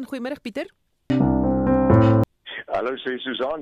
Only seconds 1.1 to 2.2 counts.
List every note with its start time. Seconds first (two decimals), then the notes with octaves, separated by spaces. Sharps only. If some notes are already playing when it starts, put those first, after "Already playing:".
Already playing: C3 D4
1.20 C2
1.43 C4
1.67 C4
1.90 A2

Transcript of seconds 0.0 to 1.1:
Goeiemôre Pieter.